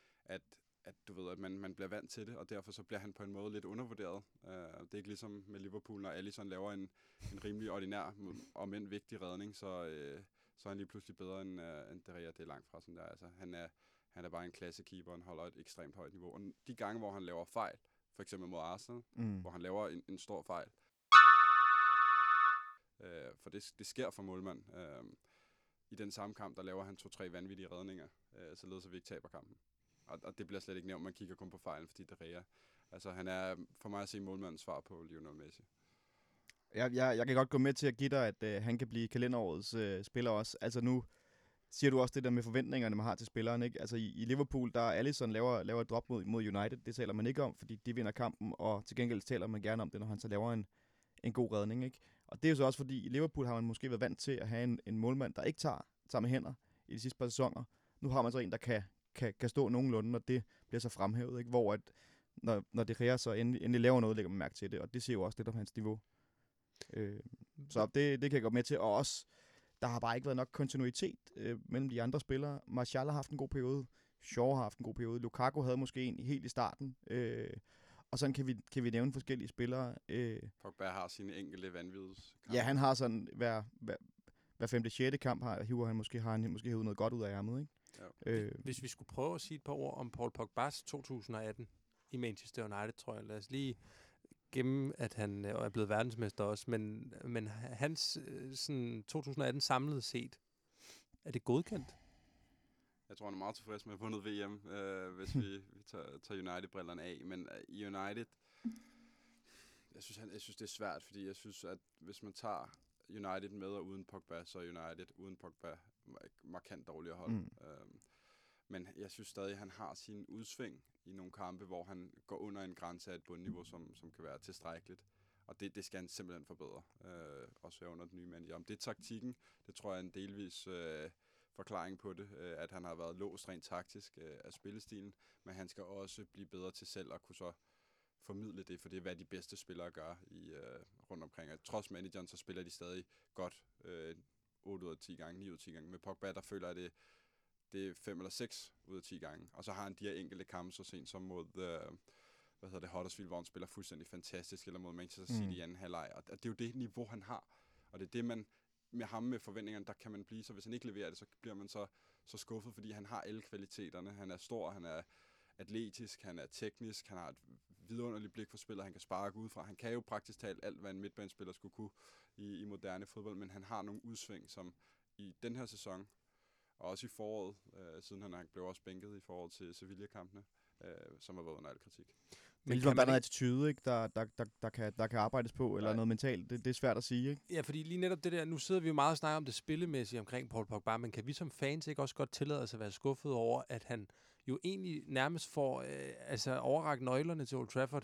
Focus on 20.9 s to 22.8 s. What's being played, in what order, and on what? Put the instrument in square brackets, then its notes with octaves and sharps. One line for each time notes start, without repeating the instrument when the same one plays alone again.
[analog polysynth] C#6 D#6 E6 F#6 A6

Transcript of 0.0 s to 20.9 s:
at, at du ved, at man, man bliver vant til det, og derfor så bliver han på en måde lidt undervurderet. Uh, det er ikke ligesom med Liverpool, når Alisson laver en, en rimelig ordinær, om end vigtig redning, så, uh, så er han lige pludselig bedre end, uh, end Derea. Det er langt fra sådan der. Altså, han, er, han er bare en klassekeeper, og han holder et ekstremt højt niveau. Og de gange, hvor han laver fejl, for eksempel mod Arsenal, Mm. hvor han laver en, en stor fejl.